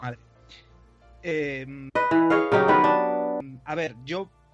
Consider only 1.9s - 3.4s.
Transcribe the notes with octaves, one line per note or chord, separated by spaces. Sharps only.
B4 D#5
E3
G#4 C#5 D#5 F5
C#3 F#3 D#4 G4
D#3 B3 B4
D4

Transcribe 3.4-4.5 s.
a ver, yo